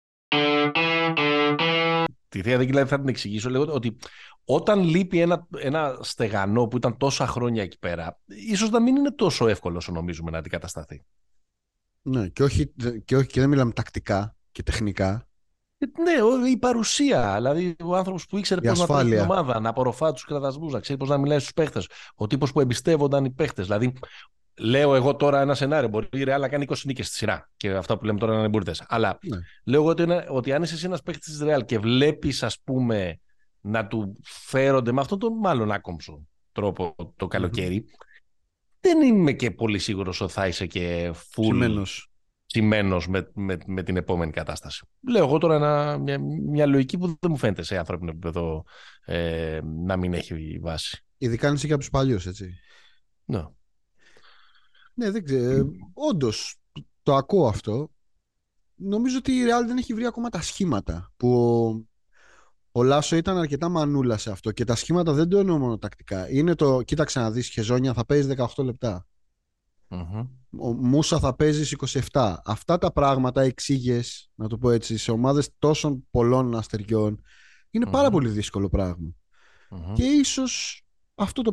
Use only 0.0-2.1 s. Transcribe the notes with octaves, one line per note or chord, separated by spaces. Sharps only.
D3
E3
D3
E3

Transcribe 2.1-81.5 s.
τη θεία δίκη δηλαδή θα την εξηγήσω λέγοντα ότι όταν λείπει ένα, ένα στεγανό που ήταν τόσα χρόνια εκεί πέρα, ίσως να μην είναι τόσο εύκολο όσο νομίζουμε να αντικατασταθεί. Ναι, και όχι, και όχι και δεν μιλάμε τακτικά και τεχνικά. Ναι, η παρουσία. Δηλαδή, ο άνθρωπος που ήξερε πώς να τρέχει την ομάδα, να απορροφά τους κραδασμούς, να ξέρει πώς να μιλάει στους παίχτες. Ο τύπος που εμπιστεύονταν οι παίχτες. Δηλαδή, λέω εγώ τώρα ένα σενάριο. Μπορεί η Real να κάνει 20 νίκες στη σειρά. Και αυτά που λέμε τώρα να είναι μπουρδες. Αλλά ναι. λέω εγώ ότι, είναι, ότι αν είσαι ένας παίχτη της Real και βλέπεις, ας πούμε, να του φέρονται με αυτόν τον μάλλον άκομψο τρόπο το καλοκαιρι δεν είμαι και πολύ σίγουρος ότι θα είσαι και full τσιμένος με, με, με, την επόμενη κατάσταση. Λέω εγώ τώρα ένα, μια, μια λογική που δεν μου φαίνεται σε ανθρώπινο επίπεδο ε, να μην έχει βάση. Ειδικά αν είσαι και από τους παλιούς, έτσι. Ναι. Ναι, δεν ξέρω. Όντως, το ακούω αυτό. Νομίζω ότι η Real δεν έχει βρει ακόμα τα σχήματα που ο Λάσο ήταν αρκετά μανούλα σε αυτό και τα σχήματα δεν το εννοώ μόνο τακτικά. Είναι το, κοίταξε να δεις, Χεζόνια θα παίζεις 18 λεπτά. Ο Μούσα θα παίζεις 27. Αυτά τα πράγματα εξήγες, να το πω έτσι, σε ομάδες τόσων πολλών αστεριών είναι πάρα πολύ δύσκολο πράγμα. Και ίσως αυτό το